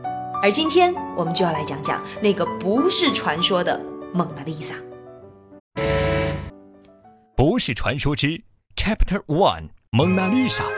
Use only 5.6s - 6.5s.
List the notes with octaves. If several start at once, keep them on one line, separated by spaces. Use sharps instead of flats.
F#1 C2 A2 D3 E3 E4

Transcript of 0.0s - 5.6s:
而今天我们就要来讲讲那个不是传说的蒙娜丽莎。